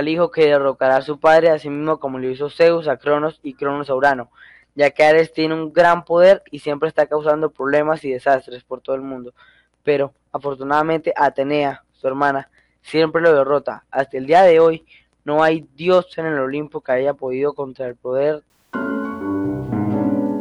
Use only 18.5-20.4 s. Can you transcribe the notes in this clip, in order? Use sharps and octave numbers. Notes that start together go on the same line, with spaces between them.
A3 C#4 C6 F6 F#6
C#6
G2
C2
G#2 B2
G#3 B3 C#4 D4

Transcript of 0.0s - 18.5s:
el hijo que derrocará a su padre, así mismo como lo hizo Zeus a Cronos y Cronos a Urano, ya que Ares tiene un gran poder y siempre está causando problemas y desastres por todo el mundo. Pero, afortunadamente, Atenea, su hermana, siempre lo derrota. Hasta el día de hoy, no hay dios en el Olimpo que haya podido contra el poder